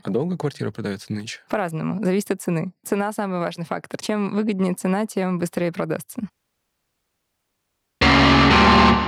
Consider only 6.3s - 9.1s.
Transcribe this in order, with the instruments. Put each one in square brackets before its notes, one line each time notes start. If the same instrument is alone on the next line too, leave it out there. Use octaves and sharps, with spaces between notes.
[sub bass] D2 [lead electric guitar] C#3 A#3
[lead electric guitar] G2 A#2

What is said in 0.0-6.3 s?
А долго квартира продается нынче? По-разному. Зависит от цены. Цена самый важный фактор. Чем выгоднее цена, тем быстрее продастся.